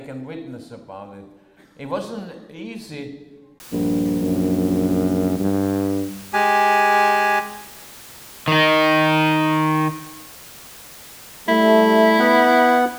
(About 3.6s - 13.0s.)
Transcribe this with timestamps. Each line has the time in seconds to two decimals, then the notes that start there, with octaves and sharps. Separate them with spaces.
3.72 A#1 G2
4.21 F#2
5.39 G2
6.33 G#3 G4 G#5
8.48 D#3 D#4
11.48 G3 A3 E4
12.19 B3 F#5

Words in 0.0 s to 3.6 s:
can witness about it. It wasn't easy